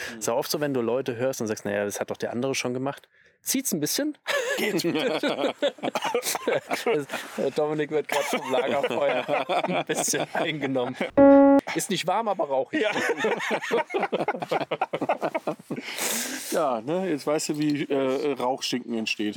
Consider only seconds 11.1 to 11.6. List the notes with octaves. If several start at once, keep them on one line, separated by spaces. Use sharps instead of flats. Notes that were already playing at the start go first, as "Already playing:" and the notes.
C#4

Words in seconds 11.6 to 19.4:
Ist nicht warm, aber rauchig. Ja. Ja, ne, jetzt weißt du, wie äh, Rauchstinken entsteht.